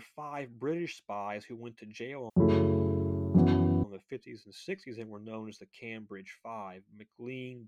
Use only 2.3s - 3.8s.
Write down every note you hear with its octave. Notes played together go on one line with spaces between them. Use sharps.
F#2 C#3 A3 E4
F#2 E3 B3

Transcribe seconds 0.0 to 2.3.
five British spies who went to jail